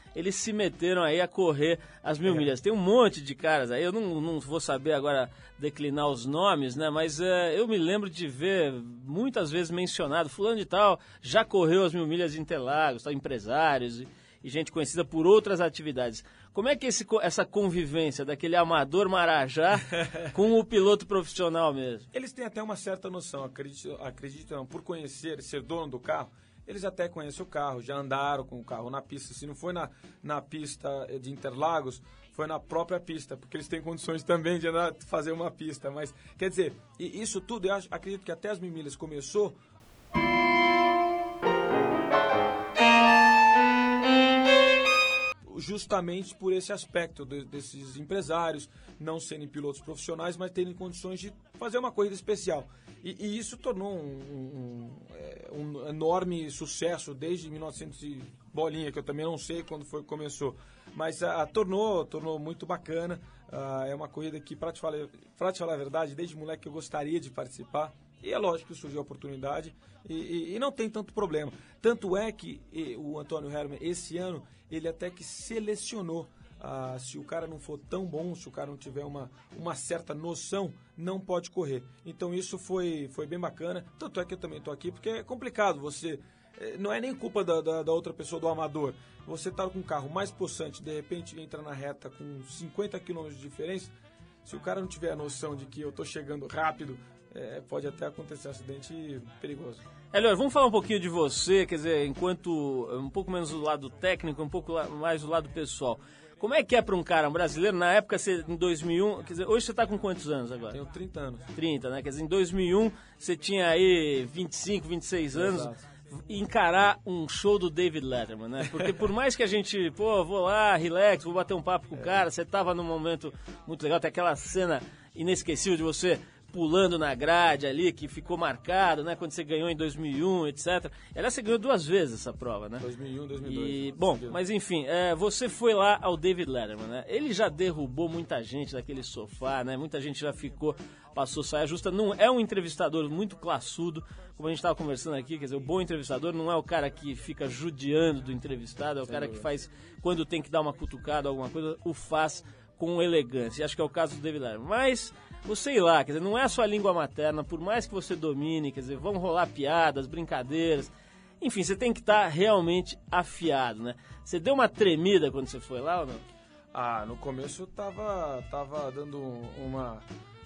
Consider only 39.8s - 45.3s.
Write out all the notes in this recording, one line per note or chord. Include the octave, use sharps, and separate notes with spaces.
B3 E4 F4 D5 C6
F3 G4 A#4 A#5
A#1 C#3 G#4 D#5
D#4 E4
C#5 D5 E5 F#5 A5 C6
G#2 C5 G5
A#3 D#5
A5
B3
C4
C5 C#5
D#6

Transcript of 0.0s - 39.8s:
eles se meteram aí a correr as mil é. milhas. Tem um monte de caras aí, eu não, não vou saber agora declinar os nomes, né? Mas é, eu me lembro de ver muitas vezes mencionado, fulano de tal já correu as mil milhas de Interlagos, tá, empresários e, e gente conhecida por outras atividades. Como é que esse, essa convivência daquele amador marajá com o piloto profissional mesmo? Eles têm até uma certa noção, acredito, não, por conhecer, ser dono do carro, eles até conhecem o carro, já andaram com o carro na pista. Se não foi na, na pista de Interlagos, foi na própria pista, porque eles têm condições também de andar, fazer uma pista. Mas, quer dizer, isso tudo, eu acho, acredito que até as Mimilhas começou